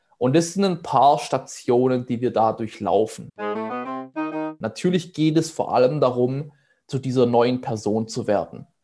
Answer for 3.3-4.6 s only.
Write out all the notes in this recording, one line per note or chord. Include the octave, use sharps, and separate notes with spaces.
G#2 G#3
A2 A3
B2 B3
C3 C4
D#3 D#4
D#3 D#4